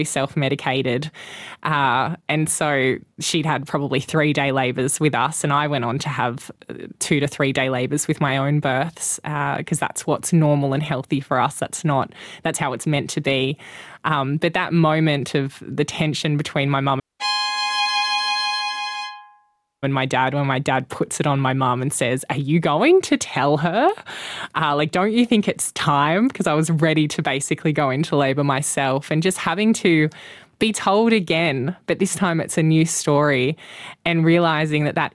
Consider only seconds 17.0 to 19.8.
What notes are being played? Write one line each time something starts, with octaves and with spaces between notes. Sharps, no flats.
G#5 C6